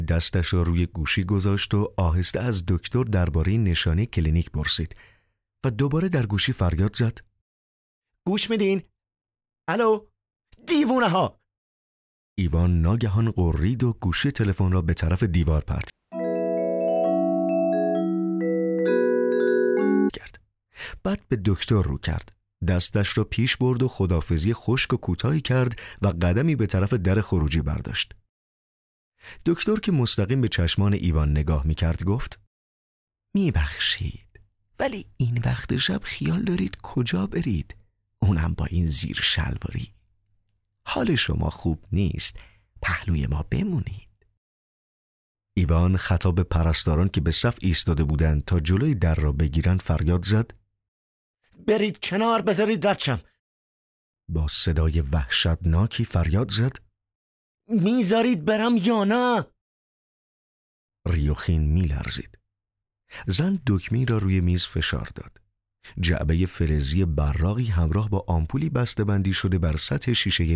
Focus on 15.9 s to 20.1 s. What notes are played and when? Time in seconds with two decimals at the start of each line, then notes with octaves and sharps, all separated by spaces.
16.12 F#3 B3 E4 E5
16.19 B4
16.24 G#4
16.35 E5
16.46 E5
16.57 C#5
16.81 E5
16.88 F#5
16.96 E5
17.04 F#3 C#4 E4 F#5
17.49 E5
17.73 G#4
17.95 F#3 E4
18.41 B4
18.79 B4
18.86 B3 F#4 G#4
19.32 G#4
19.40 F#4
19.48 G#4
19.77 G#3 C#4 F#4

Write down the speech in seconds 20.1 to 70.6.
کرد. بعد به دکتر رو کرد. دستش را پیش برد و خدافزی خشک و کوتاهی کرد و قدمی به طرف در خروجی برداشت. دکتر که مستقیم به چشمان ایوان نگاه می کرد گفت میبخشید ولی این وقت شب خیال دارید کجا برید؟ اونم با این زیر شلواری. حال شما خوب نیست پهلوی ما بمونید. ایوان خطاب پرستاران که به صف ایستاده بودند تا جلوی در را بگیرند فریاد زد برید کنار بذارید ردشم با صدای وحشتناکی فریاد زد. می‌ذارید برم یا نه؟ ریوخین میلرزید. زن دکمی را روی میز فشار داد. جعبه فلزی براقی همراه با آمپولی بندی شده بر سطح شیشه